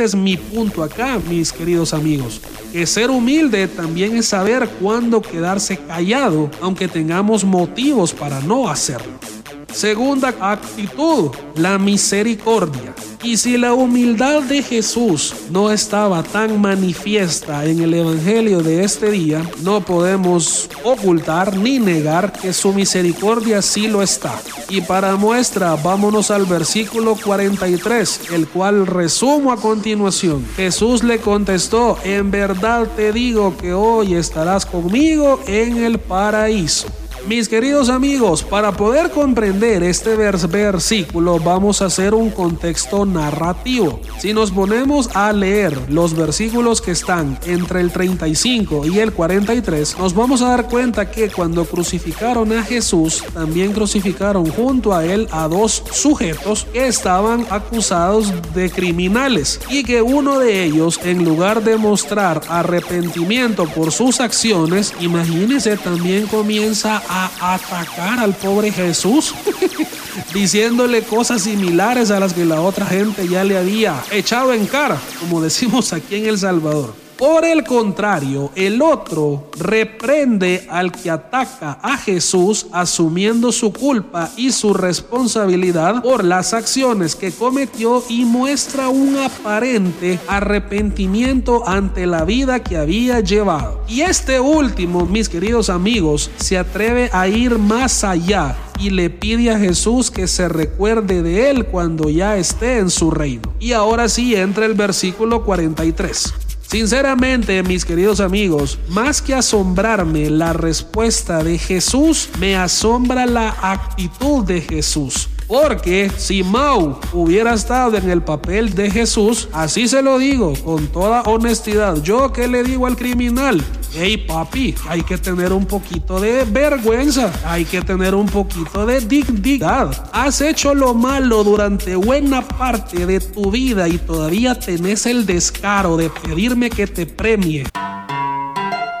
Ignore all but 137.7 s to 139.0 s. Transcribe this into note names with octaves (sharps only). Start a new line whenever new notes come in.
G2
C#3
G3
F5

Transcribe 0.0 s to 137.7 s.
es mi punto acá, mis queridos amigos. Que ser humilde también es saber cuándo quedarse callado, aunque tengamos motivos para no hacerlo. Segunda actitud, la misericordia. Y si la humildad de Jesús no estaba tan manifiesta en el Evangelio de este día, no podemos ocultar ni negar que su misericordia sí lo está. Y para muestra, vámonos al versículo 43, el cual resumo a continuación. Jesús le contestó, en verdad te digo que hoy estarás conmigo en el paraíso. Mis queridos amigos, para poder comprender este vers versículo vamos a hacer un contexto narrativo. Si nos ponemos a leer los versículos que están entre el 35 y el 43, nos vamos a dar cuenta que cuando crucificaron a Jesús, también crucificaron junto a él a dos sujetos que estaban acusados de criminales y que uno de ellos, en lugar de mostrar arrepentimiento por sus acciones, imagínense, también comienza a atacar al pobre Jesús. diciéndole cosas similares a las que la otra gente ya le había echado en cara, como decimos aquí en El Salvador. Por el contrario, el otro reprende al que ataca a Jesús asumiendo su culpa y su responsabilidad por las acciones que cometió y muestra un aparente arrepentimiento ante la vida que había llevado. Y este último, mis queridos amigos, se atreve a ir más allá y le pide a Jesús que se recuerde de él cuando ya esté en su reino. Y ahora sí entra el versículo 43. Sinceramente, mis queridos amigos, más que asombrarme la respuesta de Jesús, me asombra la actitud de Jesús. Porque si Mau hubiera estado en el papel de Jesús, así se lo digo con toda honestidad, yo que le digo al criminal, hey papi, hay que tener un poquito de vergüenza, hay que tener un poquito de dignidad. Has hecho lo malo durante buena parte de tu vida y todavía tenés el descaro de pedirme que te premie